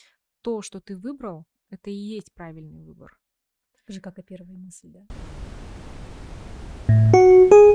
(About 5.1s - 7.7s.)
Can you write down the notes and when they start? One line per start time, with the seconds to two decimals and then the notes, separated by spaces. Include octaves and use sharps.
6.89 A2
7.14 F#4
7.51 G#4